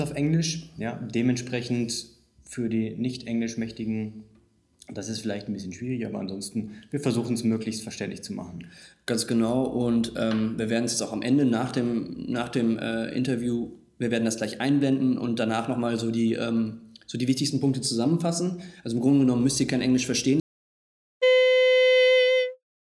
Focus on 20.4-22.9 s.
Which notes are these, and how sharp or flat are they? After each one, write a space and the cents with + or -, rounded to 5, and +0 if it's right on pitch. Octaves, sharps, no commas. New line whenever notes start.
C5 -45